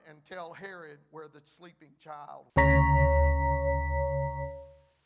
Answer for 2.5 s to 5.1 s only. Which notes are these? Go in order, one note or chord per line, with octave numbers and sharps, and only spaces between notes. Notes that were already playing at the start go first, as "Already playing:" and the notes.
D2 C#3 C#5 A#5 B6